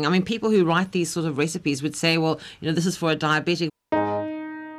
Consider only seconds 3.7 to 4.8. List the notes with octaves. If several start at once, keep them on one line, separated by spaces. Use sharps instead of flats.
G#2 D#4